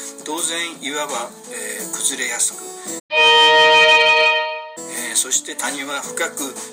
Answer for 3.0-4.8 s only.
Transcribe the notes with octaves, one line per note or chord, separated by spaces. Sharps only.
A#4 D#5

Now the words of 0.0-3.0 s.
当然岩は、えー、崩れやすく、